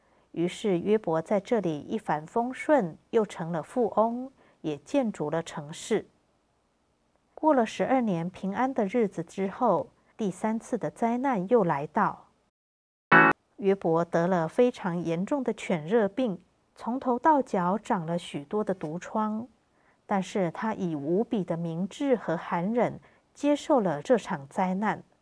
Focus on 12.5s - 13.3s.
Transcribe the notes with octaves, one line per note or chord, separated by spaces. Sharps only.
E3 A3 C#4 F#4